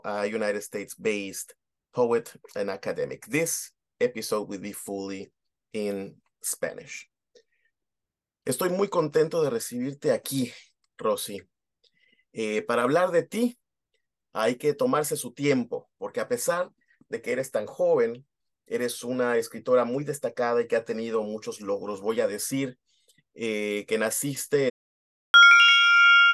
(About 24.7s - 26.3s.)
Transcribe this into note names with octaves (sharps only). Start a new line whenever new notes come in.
F6
C#7
D7
F7
C#7